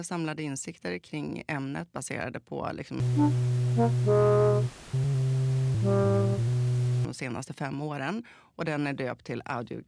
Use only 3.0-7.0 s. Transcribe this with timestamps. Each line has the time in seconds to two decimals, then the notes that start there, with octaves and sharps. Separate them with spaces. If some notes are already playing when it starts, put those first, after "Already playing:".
Already playing: B2
3.16 D4
3.75 A#3
4.04 G#3
4.93 C3
5.04 C#3
5.14 C3
5.74 A2
5.81 A#2 G3
6.04 A2
6.25 A#2
6.37 A#2
6.47 B2